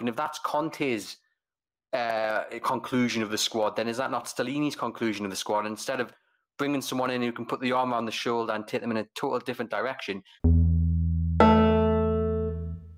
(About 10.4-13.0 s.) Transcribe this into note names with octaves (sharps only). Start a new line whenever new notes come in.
E2
A3